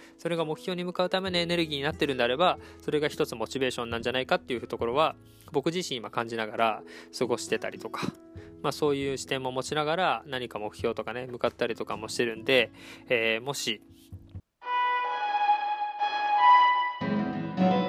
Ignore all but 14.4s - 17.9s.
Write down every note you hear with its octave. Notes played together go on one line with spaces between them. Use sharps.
B4
G#5
G#5
B5
F#2 E3 G#3 C4
E2 D4
E3
F#3 D4 D#4 F4 C#5 E5
B4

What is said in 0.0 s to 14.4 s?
それが目標に向かうためのエネルギーになってるんであれば、それが一つモチベーションなんじゃないかっていうところは、僕自身今感じながら過ごしてたりとか、まあそういう視点も持ちながら何か目標とかね、向かったりとかもしてるんで、えー、もし、